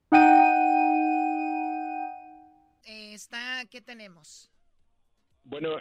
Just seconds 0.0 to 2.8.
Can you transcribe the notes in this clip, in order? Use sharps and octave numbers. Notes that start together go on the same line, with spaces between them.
D#4 F#5 G5 D#7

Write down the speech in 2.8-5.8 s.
eh, está, ¿qué tenemos? Bueno,